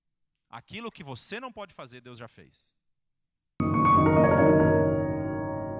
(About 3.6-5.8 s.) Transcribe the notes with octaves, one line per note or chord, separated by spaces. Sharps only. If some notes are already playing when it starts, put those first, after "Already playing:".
Already playing: F#1 F#2 D#3 C#6 D#6
F#1 C#6
C#6
F#2 D#3
A#4
F#1 D#5
C#5
A#4
F#2 D#3 C#5
F#1 A#4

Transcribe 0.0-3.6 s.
Aquilo que você não pode fazer, Deus já fez.